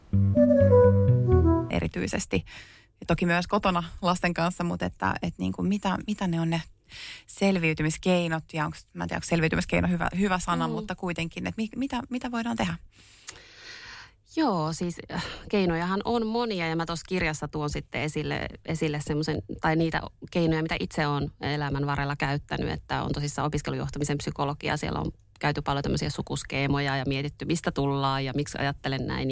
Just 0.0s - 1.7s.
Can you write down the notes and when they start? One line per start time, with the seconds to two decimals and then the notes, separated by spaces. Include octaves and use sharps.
0.13 G2
0.36 B3 D5
0.47 D5
0.54 C#5
0.60 G2
0.72 B4
0.84 G2
1.08 B2
1.26 F#4
1.32 E2
1.43 E4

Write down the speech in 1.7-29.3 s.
erityisesti. Ja toki myös kotona lasten kanssa, mutta että, että niin kuin mitä, mitä ne on ne selviytymiskeinot ja onko, mä en tiedä, onko selviytymiskeino hyvä, hyvä sana, mm. mutta kuitenkin, että mi, mitä, mitä voidaan tehdä? Joo, siis äh, keinojahan on monia ja mä tuossa kirjassa tuon sitten esille, esille semmoisen, tai niitä keinoja, mitä itse olen elämän varrella käyttänyt, että on tosissaan opiskelujohtamisen psykologia, siellä on käyty paljon tämmöisiä sukuskeemoja ja mietitty, mistä tullaan ja miksi ajattelen näin